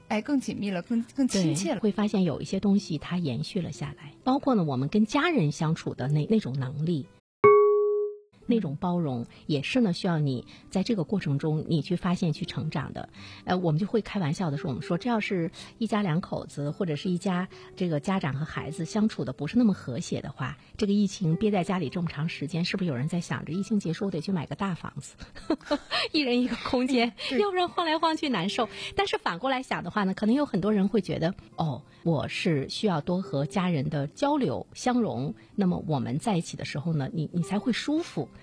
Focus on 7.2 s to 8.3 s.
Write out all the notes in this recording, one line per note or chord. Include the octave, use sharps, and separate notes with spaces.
G#4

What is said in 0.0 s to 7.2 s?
哎，更紧密了，更更亲切了。会发现有一些东西它延续了下来，包括呢，我们跟家人相处的那那种能力。